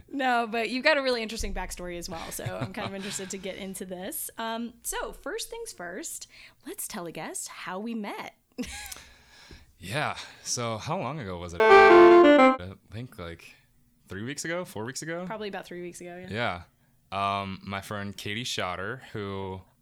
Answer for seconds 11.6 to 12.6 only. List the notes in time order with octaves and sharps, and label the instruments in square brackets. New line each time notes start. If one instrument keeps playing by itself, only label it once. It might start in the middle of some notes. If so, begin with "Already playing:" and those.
Already playing: [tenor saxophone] A3
[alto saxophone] G4
F4
F4
D4
C4